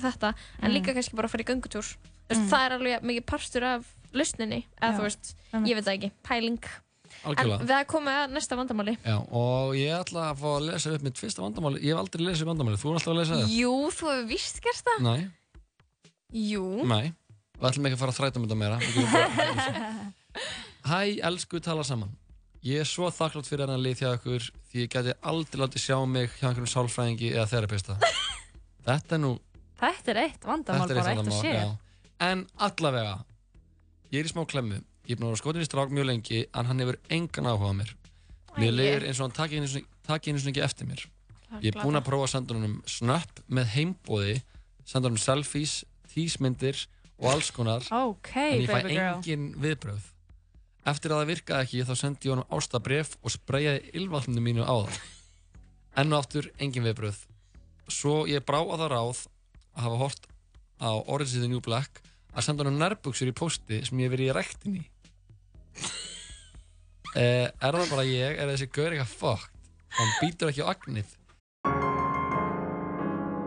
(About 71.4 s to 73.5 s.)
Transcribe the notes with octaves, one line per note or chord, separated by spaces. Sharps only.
E1 D#2 C#3 F#3 C#6
C6
C6
C6
G#1 G2 D3 F3 G#3 C6
G1 G2 E3 G#3 C#4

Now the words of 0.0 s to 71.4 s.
þetta en Mm. líka kannski bara að fara í göngutúr þú veist, Mm. það er alveg mikið partur af lausninni, eða þú veist, ég veit það ekki pæling, Algjörlega. en við erum komið að næsta vandamáli Já, og ég ætla að fá að lesa upp mitt fyrsta vandamáli Ég hef aldrei lesið vandamáli, þú er alltaf að lesa það? Jú, þú hefur vist gert það. Nei, jú, nei. Við ætlum ekki að fara að þræta um þetta meira. Hæ, elsku tala saman. Ég er svo þakklátt fyrir hennar lið hjá ykkur Því ég geti aldrei látið sjá mig hjá einhverjum sálfræðingi eða þerapista Þetta er nú Þetta er eitt vandamál, Þetta er bara eitt sér. já. En allavega Ég er í smá klemmu. Ég er búin að vera skotin í strák mjög lengi En hann hefur engan áhuga á mér. Mér Æi. leiðir eins og hann taki einu sinni ekki eftir mér. Ég er búin að prófa að senda honum snöpp með heimbóði Senda honum selfies, tísmyndir og alls konar Ok, En ég fæ engin viðbröð Eftir að það virkaði ekki þá sendi ég honum ástabref og spreyjaði ylvatninu mínu á það. Enn og aftur engin viðbröð Svo ég brá á það ráð að hafa hort á Orange is the New Black að senda honum nærbuksur í posti sem ég hef verið í rektin í eh, Er það bara ég, er þessi gaur eitthvað fucked Hann býtur ekki á agnið